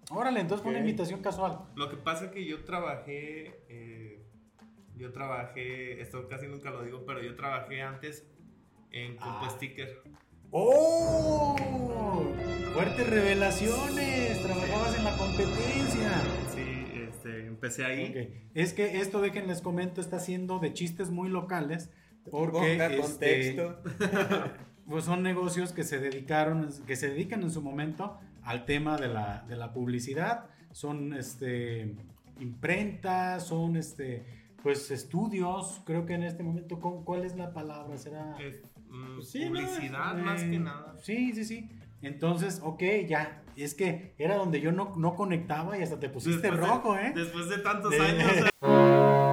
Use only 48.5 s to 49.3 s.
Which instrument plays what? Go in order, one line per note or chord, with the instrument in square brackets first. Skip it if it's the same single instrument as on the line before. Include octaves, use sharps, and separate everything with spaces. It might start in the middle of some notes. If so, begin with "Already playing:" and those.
[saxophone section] C#3 [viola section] G#3 C#4 F4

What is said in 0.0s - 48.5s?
Órale, entonces fue una invitación casual. Lo que pasa es que yo trabajé, eh, yo trabajé, esto casi nunca lo digo, pero yo trabajé antes en Compo Ah. Sticker. ¡Oh! Fuertes revelaciones. Trabajabas en la competencia. Sí, este, empecé ahí. Es que esto, déjenles comento, está siendo de chistes muy locales. Porque Ponga este, contexto. pues son negocios que se dedicaron, que se dedican en su momento al tema de la, de la publicidad. Son este imprentas, son este pues estudios. Creo que en este momento, ¿cu- ¿cuál es la palabra? ¿Será Es, mm, Pues sí, ¿no? publicidad Eh, más que nada. Sí, sí, sí. Entonces, ok, ya. Es que era donde yo no, no conectaba y hasta te pusiste Después de- rojo, ¿eh? Después de tantos De- años,